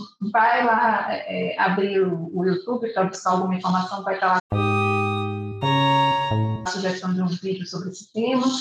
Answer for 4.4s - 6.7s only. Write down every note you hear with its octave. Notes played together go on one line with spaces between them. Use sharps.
G#2 G4 D#6
C#3 C#5 A#5
A2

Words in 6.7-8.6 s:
sugestão de um vídeo sobre esse tema.